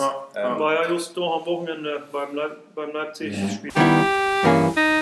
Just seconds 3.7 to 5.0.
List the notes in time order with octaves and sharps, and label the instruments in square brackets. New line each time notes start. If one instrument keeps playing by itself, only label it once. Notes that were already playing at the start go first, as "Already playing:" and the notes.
[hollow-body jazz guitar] D#3 G3 B3 E4 [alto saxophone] G4
[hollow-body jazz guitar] G2 E3 A#3 C#4 G#4
[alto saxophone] D#4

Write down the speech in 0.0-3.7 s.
Ja, ähm, war ja just noch am Wochenende beim, Leip beim Leipzig-Spiel.